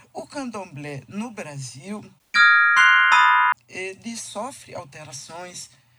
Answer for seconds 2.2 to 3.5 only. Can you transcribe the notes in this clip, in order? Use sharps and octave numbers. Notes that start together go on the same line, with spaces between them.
D#6 F6 G#6 A#6 D7
C6 F#6 C7 F7 G7
A5 B5 D#6 E6 A6 D#7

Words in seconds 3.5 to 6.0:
ele sofre alterações,